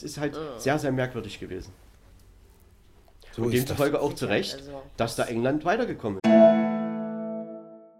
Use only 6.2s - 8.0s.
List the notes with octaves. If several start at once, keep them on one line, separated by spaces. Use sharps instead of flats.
E3 A3 F#5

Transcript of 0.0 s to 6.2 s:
ist halt sehr, sehr merkwürdig gewesen. so Und ist demzufolge auch zu Recht, also- dass da England weitergekommen